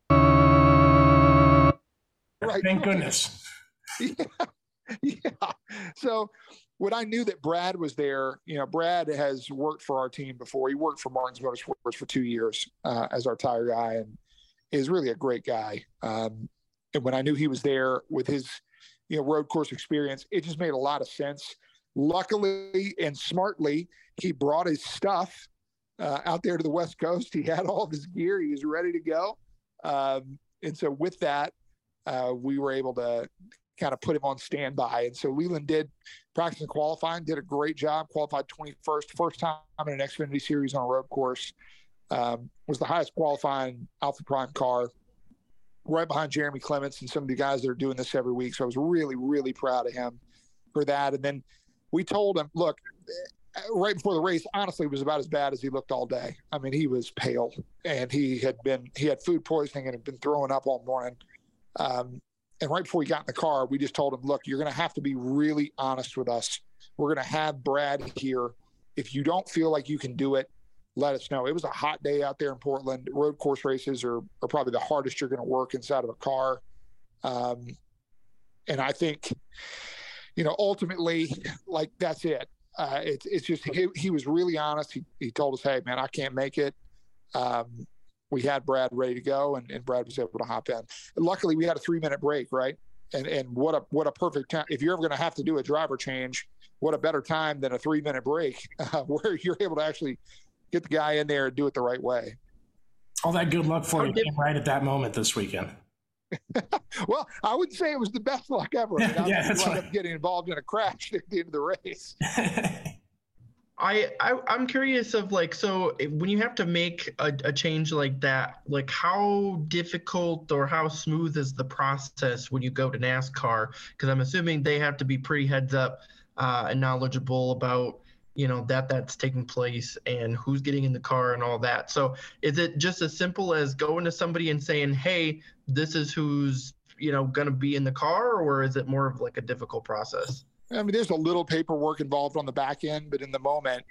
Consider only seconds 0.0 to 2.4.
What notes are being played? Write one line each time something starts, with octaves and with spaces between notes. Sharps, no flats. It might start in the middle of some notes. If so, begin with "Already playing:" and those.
D#2 C#3 C#4 E4 C#5